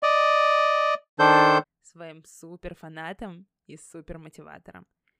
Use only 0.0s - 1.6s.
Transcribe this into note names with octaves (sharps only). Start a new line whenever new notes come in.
D5 D#5
D#3 D4 A4 C5 G6